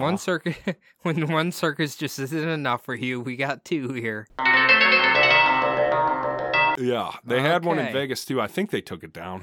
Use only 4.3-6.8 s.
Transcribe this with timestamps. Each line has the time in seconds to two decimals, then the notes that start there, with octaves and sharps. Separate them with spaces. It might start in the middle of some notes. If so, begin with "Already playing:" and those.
4.39 C3
4.45 F#4
4.54 C4 A4
4.69 A3 C5
4.81 C#5
4.85 F#3
4.92 C5
4.99 C3 A4
5.15 C2 E5
5.23 F#5
5.30 D#3 E5
5.46 C3
5.62 C2
5.77 C2
5.92 D#3
6.08 C3
6.23 C2
6.39 C2
6.54 D#3 E5